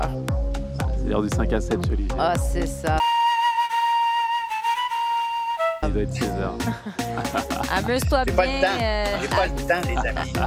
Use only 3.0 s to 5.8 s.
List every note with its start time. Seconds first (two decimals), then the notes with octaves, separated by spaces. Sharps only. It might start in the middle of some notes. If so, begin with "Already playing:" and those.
Already playing: A#5
3.70 A#5
4.50 A5
4.63 A#5
4.76 B5
4.90 A#5
5.58 E5